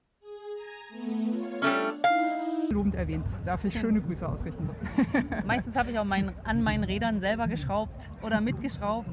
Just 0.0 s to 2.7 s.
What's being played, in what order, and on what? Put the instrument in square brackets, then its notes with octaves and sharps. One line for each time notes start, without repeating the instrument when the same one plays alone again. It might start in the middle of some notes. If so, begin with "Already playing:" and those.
[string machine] G#4
G#5 A#5
A3 B3
F4 C#5
[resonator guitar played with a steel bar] G3 A3 C#4 [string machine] D4
[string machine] D#4 E4 [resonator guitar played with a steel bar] F5